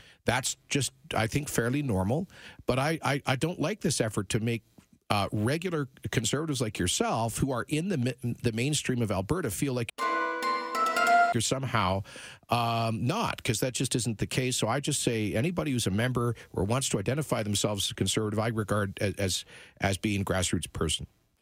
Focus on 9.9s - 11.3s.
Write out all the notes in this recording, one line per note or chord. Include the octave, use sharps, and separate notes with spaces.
E4 B4 D5 C6
C6
E5
E5
F5
F5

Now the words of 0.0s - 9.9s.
That's just I think fairly normal. But I, I I don't like this effort to make uh, regular conservatives like yourself who are in the the mainstream of Alberta feel like